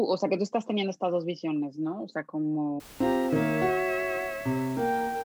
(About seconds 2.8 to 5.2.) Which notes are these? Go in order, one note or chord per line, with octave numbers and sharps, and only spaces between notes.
C4 F4 G4 A#5
D#3 A#3 C#5 E5
F#4
C3
A#3 A#4 G5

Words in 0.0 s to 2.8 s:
o sea, que tú estás teniendo estas dos visiones, ¿no? O sea, como